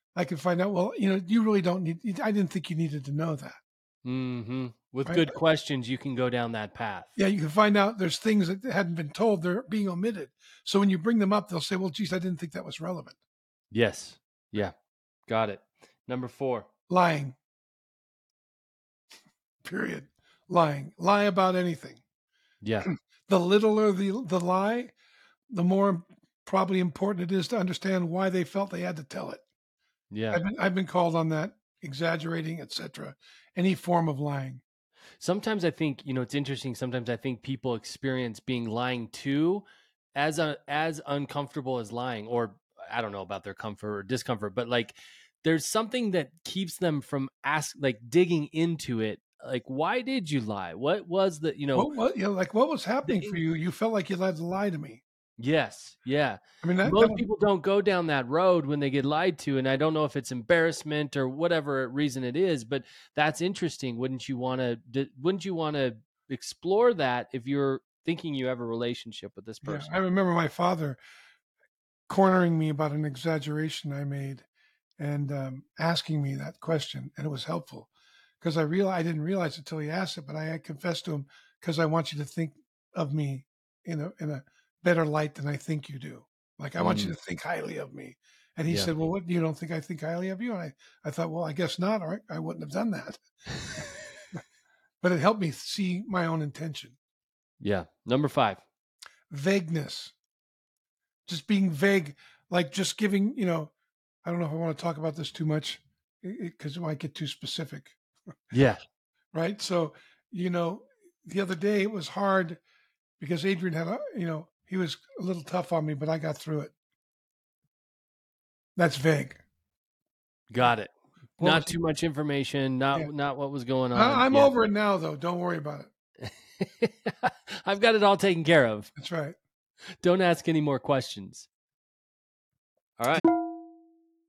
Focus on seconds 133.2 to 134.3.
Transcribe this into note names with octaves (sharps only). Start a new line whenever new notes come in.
E4 F5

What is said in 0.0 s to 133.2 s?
I can find out. Well, you know, you really don't need. I didn't think you needed to know that. hmm With Right. good questions, you can go down that path. Yeah, you can find out there's things that hadn't been told, they're being omitted. So when you bring them up, they'll say, well, geez, I didn't think that was relevant. Yes. Yeah. Got it. Number four. Lying. Period. Lying. Lie about anything. Yeah. The littler the, the lie, the more probably important it is to understand why they felt they had to tell it. Yeah. I've been, I've been called on that, exaggerating, etc. Any form of lying. sometimes I think you know it's interesting. Sometimes I think people experience being lying to as a, as uncomfortable as lying, or I don't know about their comfort or discomfort, but like there's something that keeps them from ask like digging into it. Like, why did you lie? What was the you know? What, what, you know, like what was happening The- for you? You felt like you had to lie to me. Yes, yeah. I mean, that, Most that- people don't go down that road when they get lied to, and I don't know if it's embarrassment or whatever reason it is, but that's interesting. Wouldn't you want to? Wouldn't you want to explore that if you're thinking you have a relationship with this Yeah, person? I remember my father cornering me about an exaggeration I made and um, asking me that question, and it was helpful because I real I didn't realize it until he asked it, but I had confessed to him because I want you to think of me in a in a better light than I think you do. Like I want you Mm. to think highly of me. And he Yeah. said, "Well, what you don't think I think highly of you?" And I, I thought, "Well, I guess not, or I wouldn't have done that." But it helped me see my own intention. yeah. Number five. vagueness just being vague like just giving you know i don't know if i want to talk about this too much because it, might get too specific Yeah. right so you know the other day it was hard because adrian had a you know he was a little tough on me but i got through it that's vague Got it. What not too much information. Not Yeah. not what was going on. I, i'm Yeah. over it now though don't worry about it I've got it all taken care of. that's right Don't ask any more questions. All right.